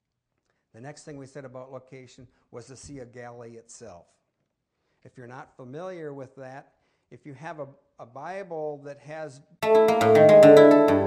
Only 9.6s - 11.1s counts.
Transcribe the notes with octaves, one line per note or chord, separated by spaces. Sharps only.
A3
E4
A#3
A2
D#3
G#3
D3
E4
A4
G2